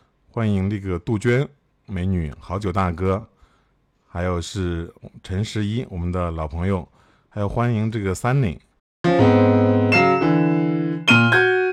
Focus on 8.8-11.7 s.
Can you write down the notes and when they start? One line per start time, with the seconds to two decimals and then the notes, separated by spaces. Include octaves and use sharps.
9.04 F3 C#4
9.19 G#2 B3 C4
9.92 C#3 F#3 F5 C7 E7
10.21 D3 E3
11.08 A#2 F6 D#7 G7
11.32 F#4 G6 G#6